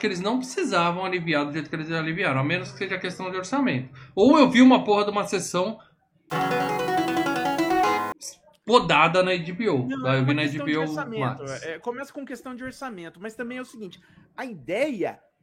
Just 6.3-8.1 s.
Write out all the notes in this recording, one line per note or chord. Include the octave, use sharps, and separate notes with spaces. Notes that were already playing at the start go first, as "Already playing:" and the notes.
E2 C#3 F#3 B3
C#4
B3
C#4
G#4
B4
F#4
E4
B3
E4
C#4
B3
C#4
E4
F#4
G#2 G#3 B3 G#4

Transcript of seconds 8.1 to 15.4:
podada na HBO. Não, tá? é Eu vi na HBO. É, começa com questão de orçamento, mas também é o seguinte: a ideia